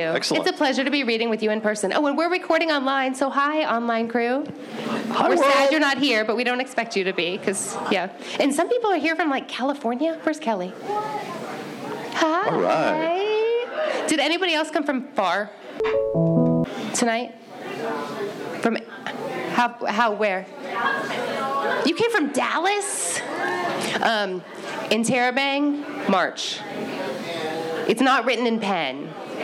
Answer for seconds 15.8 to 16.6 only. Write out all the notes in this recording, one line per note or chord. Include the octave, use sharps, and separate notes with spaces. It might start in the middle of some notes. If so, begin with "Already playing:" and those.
Already playing: A4
C#5
E3
B3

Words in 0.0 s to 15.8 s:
Excellent. It's a pleasure to be reading with you in person. Oh, and we're recording online, so hi, online crew. Hi, we're world. sad you're not here, but we don't expect you to be, because, yeah. And some people are here from, like, California. Where's Kelly? Hi. All right. Did anybody else come from far